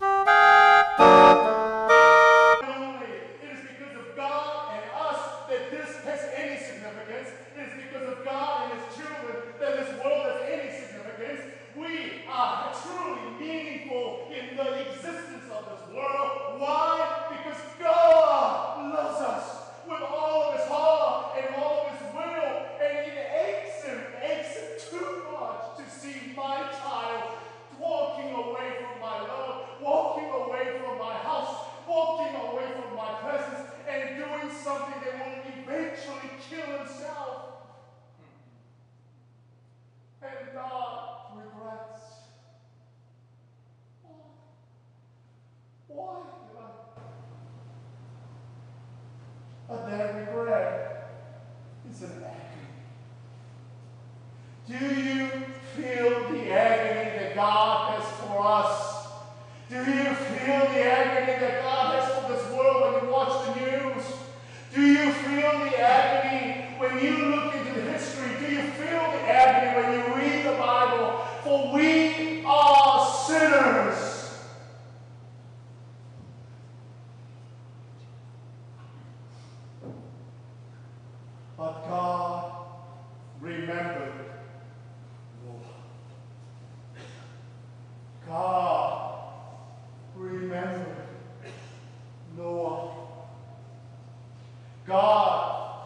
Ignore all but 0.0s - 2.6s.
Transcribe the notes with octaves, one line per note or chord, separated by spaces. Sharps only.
G4
G#4 F5 G5
F#3 A#3 D4 D#6
A3
A#4 D#5 D6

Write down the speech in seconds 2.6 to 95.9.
and only. It is because of God that this has any significance. It is because of God and His children that this world has any significance. We are truly meaningful in the existence of this world. Why? Because God loves us with all of His heart and all of His will, and it aches Him, aches Him too much to see my child walking away from my love, walking away from my house, walking away from my presence, and doing something that will eventually kill himself. And God regrets. Why? Why did I? But that regret is an agony. Do you feel the agony that God has for us? Do you feel the agony that God has for this world when you watch the news? Do you feel the agony when you look into the history? Do you feel the agony when you read the Bible? For we are sinners. But God remembered Noah. God remembered Noah. God